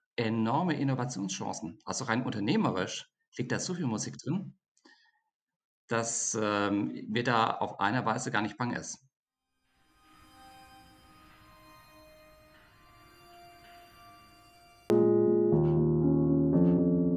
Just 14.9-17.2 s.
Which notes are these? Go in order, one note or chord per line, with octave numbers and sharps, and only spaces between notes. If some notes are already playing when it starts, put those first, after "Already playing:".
Already playing: A#2 G#3
A#2
A#2
D#2
D#2
C#4
C#4
F2
F2